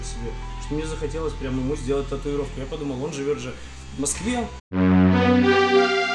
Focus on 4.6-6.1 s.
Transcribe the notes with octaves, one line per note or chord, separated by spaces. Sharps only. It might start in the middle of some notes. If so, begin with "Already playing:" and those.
F#2
B3
G4
F5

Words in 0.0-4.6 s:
себе, что мне захотелось прямо ему сделать татуировку. Я подумал, он живет же в Москве,